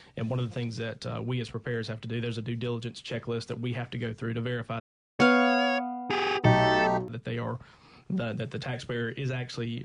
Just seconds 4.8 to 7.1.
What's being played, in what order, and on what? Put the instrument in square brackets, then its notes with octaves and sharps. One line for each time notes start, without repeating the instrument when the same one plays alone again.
[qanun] B3 F5 [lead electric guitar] C#5
[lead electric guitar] G4 G#4
[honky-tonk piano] B1 [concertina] A3 D#4 G4 [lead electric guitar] A4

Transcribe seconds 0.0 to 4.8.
And one of the things that uh, we as preparers have to do, there's a due diligence checklist that we have to go through to verify